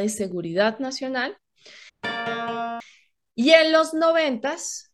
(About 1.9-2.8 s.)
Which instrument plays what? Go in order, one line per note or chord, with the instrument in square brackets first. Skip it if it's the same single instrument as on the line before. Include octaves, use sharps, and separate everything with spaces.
[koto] A#3 D5
A#3
A#3